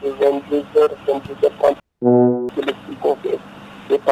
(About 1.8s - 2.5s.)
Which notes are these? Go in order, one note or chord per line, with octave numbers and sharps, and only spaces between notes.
B2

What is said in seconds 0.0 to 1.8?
de 22h, 22h30